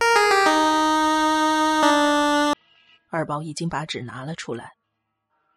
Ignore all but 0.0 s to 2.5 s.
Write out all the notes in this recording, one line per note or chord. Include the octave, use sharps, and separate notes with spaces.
A#4
G#4
G4
D#4
D4